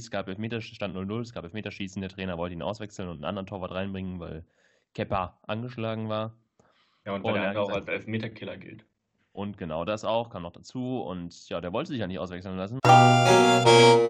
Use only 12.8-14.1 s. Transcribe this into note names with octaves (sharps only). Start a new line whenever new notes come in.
B2 D#4 G4 F5
F#3 A#3 C#4
A#2 A#3 C#4 A#4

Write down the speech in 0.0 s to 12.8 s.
Es gab Elfmeterschießen, stand 0-0, es gab Elfmeterschießen. Der Trainer wollte ihn auswechseln und einen anderen Torwart reinbringen, weil Keppa angeschlagen war. Ja, und weil und der auch als Elfmeterkiller gilt. Und genau das auch, kam noch dazu. Und ja, der wollte sich ja nicht auswechseln lassen.